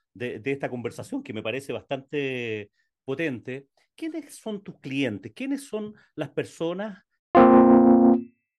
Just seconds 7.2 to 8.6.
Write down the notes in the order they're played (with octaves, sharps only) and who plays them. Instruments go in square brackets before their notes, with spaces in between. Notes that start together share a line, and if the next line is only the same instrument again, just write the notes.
[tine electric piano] A#3 C4 F4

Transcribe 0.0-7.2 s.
de, esta conversación que me parece bastante potente. ¿Quiénes son tus clientes? ¿Quiénes son las personas